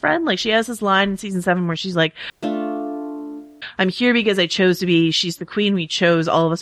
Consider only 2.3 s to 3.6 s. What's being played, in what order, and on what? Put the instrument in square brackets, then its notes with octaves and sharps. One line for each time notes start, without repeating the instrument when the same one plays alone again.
[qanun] A3 D4 F4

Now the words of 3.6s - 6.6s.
I'm here because I chose to be, she's the queen we chose, all of us